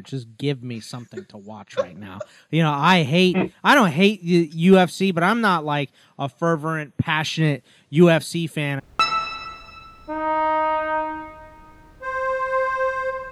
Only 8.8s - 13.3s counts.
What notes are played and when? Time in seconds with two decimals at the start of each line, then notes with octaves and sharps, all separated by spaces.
8.99 E6
10.10 D#4
12.02 C5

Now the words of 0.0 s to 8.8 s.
Just give me something to watch right now. You know, I hate, I don't hate the UFC, but I'm not like a fervent, passionate UFC fan.